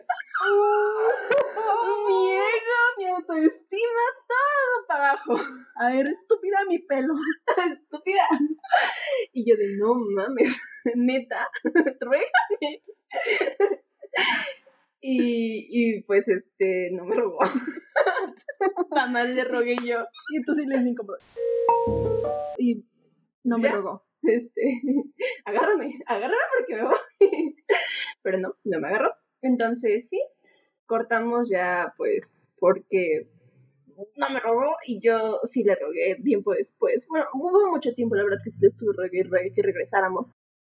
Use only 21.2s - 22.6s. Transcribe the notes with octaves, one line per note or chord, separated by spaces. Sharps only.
A#4 C5
A#5
A1 D2
A4
D5 F#5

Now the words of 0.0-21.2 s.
mi ego, mi autoestima, todo para abajo. A ver, estúpida mi pelo. estúpida. Y yo de no mames, neta, ruégame. Y, y pues este, no me robó. Jamás le rogué yo. Y sí les incómodo.